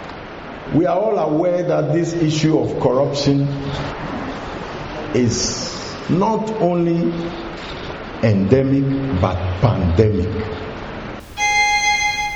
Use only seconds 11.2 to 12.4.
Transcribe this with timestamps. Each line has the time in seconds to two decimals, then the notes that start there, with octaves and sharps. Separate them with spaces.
11.37 G#5 C7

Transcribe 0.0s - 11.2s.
we are all aware that this issue of corruption is not only endemic but pandemic.